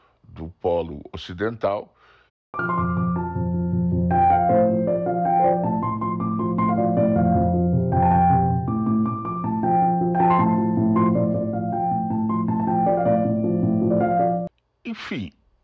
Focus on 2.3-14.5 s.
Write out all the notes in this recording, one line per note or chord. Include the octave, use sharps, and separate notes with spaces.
D6
F3 F6
C6
F2 D6
F2 D6
F3 A5
F2
F3
F2
F2
F3 G5
F3 F5
A2 C5
F3
F3 D5
F3 F5
F3 G5
C5
F3 D5
A2 A5
A2 C6
F3 C6
A2 D6
F3 C6
A2 C6
F5
F3 D5
A2 D5
F2 F5
F2
F3
C3
F2 G5
A5
F2 G5
C3
C3
A2 D6
A2 D6
A2 D6
F3 D6
A2 A5
F3 G5
F3
F3
G5
F3 A5
C6
A2 A5
F3
A2
F3 C6
A2 D5
A2 D5
F3 F5
F3 G5
A2
A2 A5
F3 C6
A2 A5
A5
F3 G5
F3 D5
F5
A2 D5
A2
F3
A2
F3
D5
F3 F5
F3 D5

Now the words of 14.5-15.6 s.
Enfim,